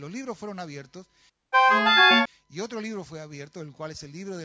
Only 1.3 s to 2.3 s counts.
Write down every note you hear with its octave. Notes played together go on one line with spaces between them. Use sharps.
C5 G5
A3 G#4
F5 A5
F#4 G#5
A#3 C#5